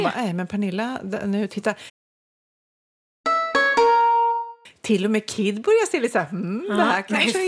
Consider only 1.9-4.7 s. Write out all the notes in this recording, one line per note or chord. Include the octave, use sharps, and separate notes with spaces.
E5
C#5
A#4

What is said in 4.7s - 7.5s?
till och med Kid börjar se lite så här, hmm, det här Det är kanske